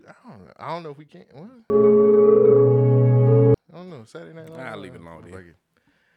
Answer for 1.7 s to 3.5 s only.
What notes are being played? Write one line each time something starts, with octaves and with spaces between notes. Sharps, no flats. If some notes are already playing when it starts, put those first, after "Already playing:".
Already playing: B2 A3 C#4 G#4
G#4
G#4
G#4
A4
B4
B2 G#3 C#4 G#4
A4